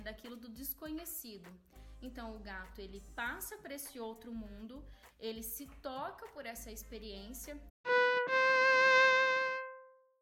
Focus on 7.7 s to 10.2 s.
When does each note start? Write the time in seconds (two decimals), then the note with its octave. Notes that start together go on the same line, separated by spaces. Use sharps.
7.87 B4
8.30 C5